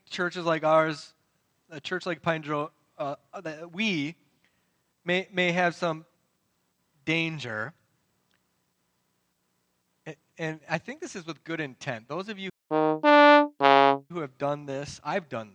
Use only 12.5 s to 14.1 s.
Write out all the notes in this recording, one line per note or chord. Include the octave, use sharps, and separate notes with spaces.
D#3
D4
C#3